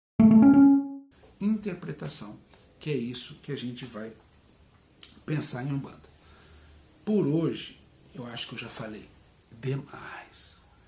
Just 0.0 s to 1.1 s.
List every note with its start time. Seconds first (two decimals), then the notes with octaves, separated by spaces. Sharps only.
0.19 A3
0.31 A3
0.42 C#4
0.54 C#4